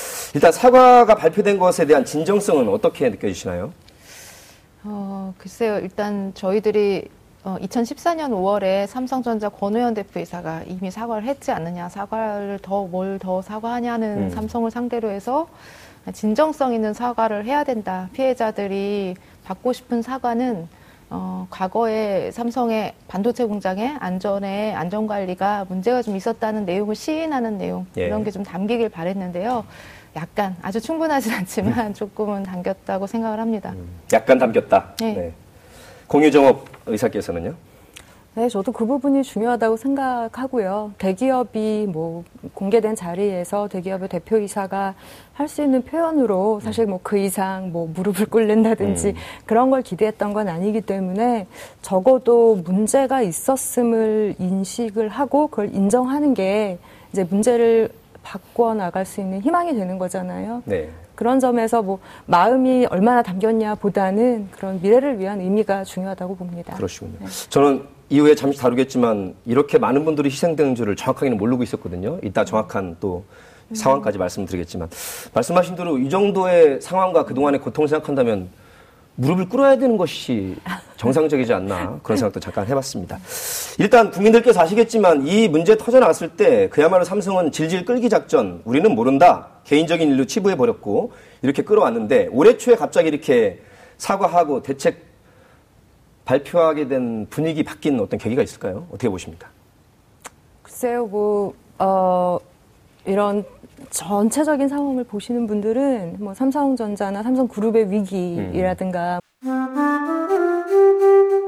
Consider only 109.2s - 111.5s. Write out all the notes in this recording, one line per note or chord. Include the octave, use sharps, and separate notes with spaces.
C4
D4
E4
G4
F4
G4
G4
G4